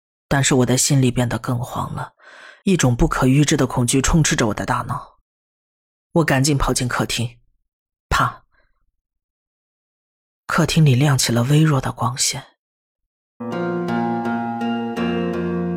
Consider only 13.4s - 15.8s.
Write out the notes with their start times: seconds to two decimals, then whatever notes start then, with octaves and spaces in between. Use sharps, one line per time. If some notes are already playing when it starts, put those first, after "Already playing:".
Already playing: A#2 B3
13.52 F3
13.88 A#2
14.25 A#2
14.61 A#3
14.97 F2 A#3 C4
15.33 F2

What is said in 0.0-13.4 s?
但是我的心里变得更慌了，一种不可预知的恐惧充斥着我的大脑。我赶紧跑进客厅，啪！客厅里亮起了微弱的光线。